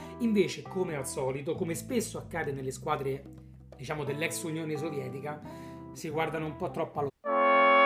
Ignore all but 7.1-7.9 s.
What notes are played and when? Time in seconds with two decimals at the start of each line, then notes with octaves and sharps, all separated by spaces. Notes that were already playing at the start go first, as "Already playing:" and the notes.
7.27 A3 C4 F4 C#5